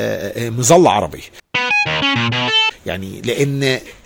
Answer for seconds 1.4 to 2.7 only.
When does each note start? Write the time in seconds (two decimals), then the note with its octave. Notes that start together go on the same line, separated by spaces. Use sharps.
1.55 B3
1.71 G#5
1.86 D#2
2.02 C#4
2.16 A#2
2.32 B2
2.47 A4